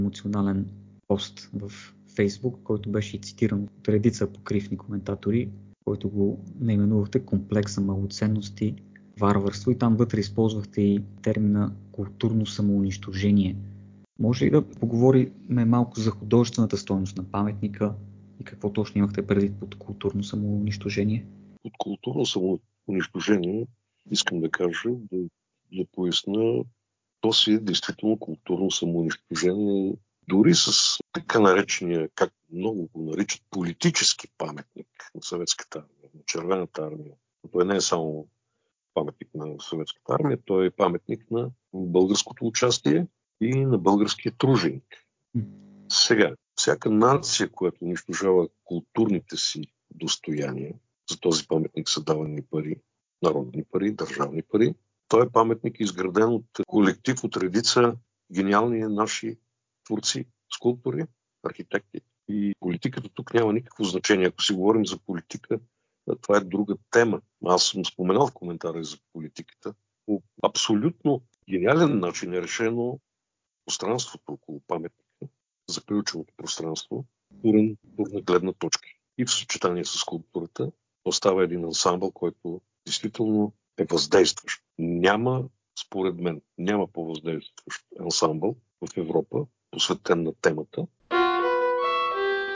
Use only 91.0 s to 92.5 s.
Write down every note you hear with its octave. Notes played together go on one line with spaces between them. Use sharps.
F4 F#4
B4
E5 C#6
G4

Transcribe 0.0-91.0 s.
емоционален пост в Фейсбук, който беше цитиран от редица покривни коментатори, който го наименувахте комплекса малоценности, варварство и там вътре използвахте и термина културно самоунищожение. Може ли да поговорим малко за художествената стойност на паметника и какво точно имахте предвид под културно самоунищожение? От културно самоунищожение, искам да кажа, да, да поясна, то си е действително културно самоунищожение, дори с така наречения, как много го наричат, политически паметник на съветската армия, на червената армия. Той не е само паметник на съветската армия, той е паметник на българското участие и на българския труженик. Сега, всяка нация, която унищожава културните си достояния, за този паметник са давани пари. народни пари, държавни пари. Той е паметник изграден от колектив от редица гениални наши творци, скулптори, архитекти. И политиката тук няма никакво значение. Ако си говорим за политика, това е друга тема. Аз съм споменал в коментари за политиката. По абсолютно гениален начин е решено пространството около паметника, заключеното пространство, турен на гледна точка. И в съчетание с скулптурата остава един ансамбъл, който действително е въздействащ. Няма, според мен, няма по-въздействащ ансамбъл в Европа, посветен на темата,